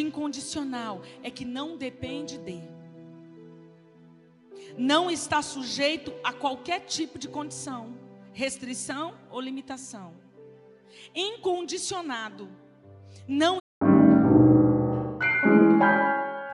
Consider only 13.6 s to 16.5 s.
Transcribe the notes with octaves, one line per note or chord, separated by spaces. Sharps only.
A1 D#3 G3
A#1 D#2 G#2 B2
F#6 C7 D7
E3 G#3 C#4
C#5 G#5 B5 F6 G6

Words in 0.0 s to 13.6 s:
incondicional é que não depende de, não está sujeito a qualquer tipo de condição restrição ou limitação. Incondicionado. Não